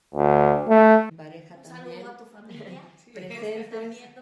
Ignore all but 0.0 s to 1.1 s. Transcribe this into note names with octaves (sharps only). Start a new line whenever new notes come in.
D2
A3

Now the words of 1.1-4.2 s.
pareja Un también, saludo a tu familia. Presentes,